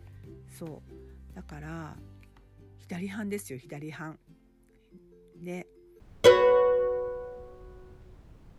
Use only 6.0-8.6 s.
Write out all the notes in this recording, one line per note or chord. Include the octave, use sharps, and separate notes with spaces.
F#4 B4 C#5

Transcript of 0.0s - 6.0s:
そう。だから左半ですよ左半。で